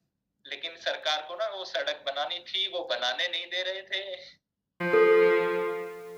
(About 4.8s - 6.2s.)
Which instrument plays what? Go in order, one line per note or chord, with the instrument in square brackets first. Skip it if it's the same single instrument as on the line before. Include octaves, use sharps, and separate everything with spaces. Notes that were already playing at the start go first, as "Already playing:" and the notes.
Already playing: [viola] F3
[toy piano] A4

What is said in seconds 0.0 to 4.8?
लेकिन सरकार को ना वो सड़क बनानी थी वो बनाने नहीं दे रहे थे।